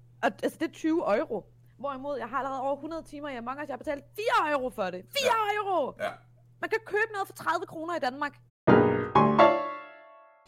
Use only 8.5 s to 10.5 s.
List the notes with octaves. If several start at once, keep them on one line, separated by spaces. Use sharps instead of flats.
B1 G2 A#3 G#4 B4 F6
D2 G3 G#5 C6 C#6
C#5 D5 E5 F5 A5 C#6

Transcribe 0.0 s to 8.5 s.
og, altså det er 20 euro. Hvorimod, jeg har allerede over 100 timer i Among Us, jeg har betalt 4 euro for det. 4 ja. euro! Ja. Man kan købe noget for 30 kroner i Danmark